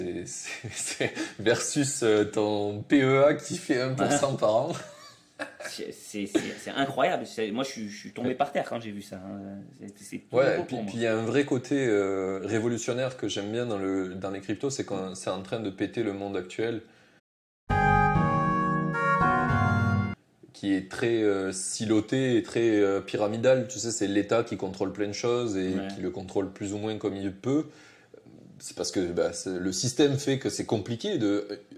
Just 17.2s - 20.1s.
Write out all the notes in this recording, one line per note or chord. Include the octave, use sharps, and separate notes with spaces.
G1 F#2 G#4 G5
D#3 F#3 A#3 C#5
A#4 C#5
D#3 B3 F4 F#4
G2 A#2 C#3 F5